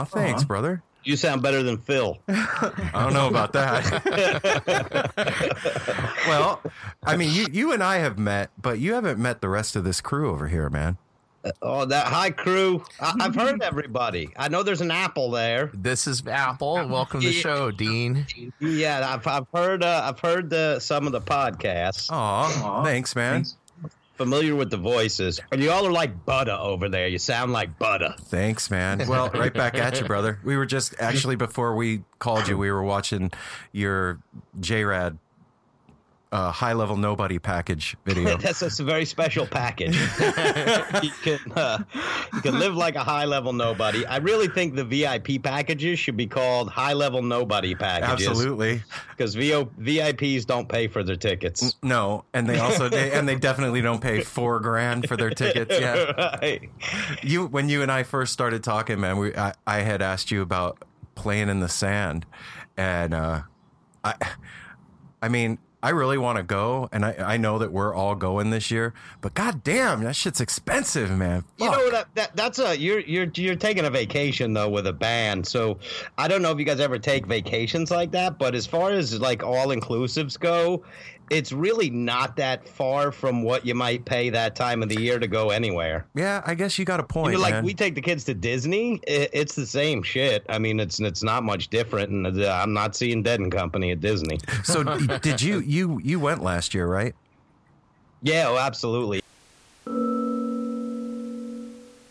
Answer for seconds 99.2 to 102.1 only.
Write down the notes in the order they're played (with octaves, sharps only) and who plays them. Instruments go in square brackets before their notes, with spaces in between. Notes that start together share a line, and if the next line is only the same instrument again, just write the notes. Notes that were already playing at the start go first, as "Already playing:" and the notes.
[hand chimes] A#3 C#4 A#4 B4 E6